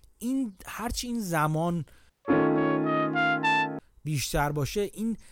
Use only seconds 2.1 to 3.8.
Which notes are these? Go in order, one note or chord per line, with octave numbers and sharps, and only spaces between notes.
D#3 A3 C#4 F4 A4 C#5
C#5
D#5
F5
A5